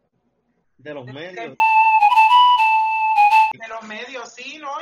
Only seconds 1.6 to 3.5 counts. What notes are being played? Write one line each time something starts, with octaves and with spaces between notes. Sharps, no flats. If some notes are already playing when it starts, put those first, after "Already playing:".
Already playing: A5
G#5
B5
A5
B5
A5
G#5
A5